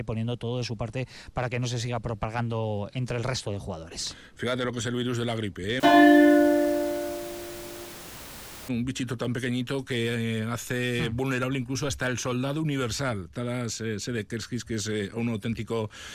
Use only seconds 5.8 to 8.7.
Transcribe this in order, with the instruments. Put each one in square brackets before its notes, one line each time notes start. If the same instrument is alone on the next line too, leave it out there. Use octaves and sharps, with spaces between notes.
[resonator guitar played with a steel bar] D4 F4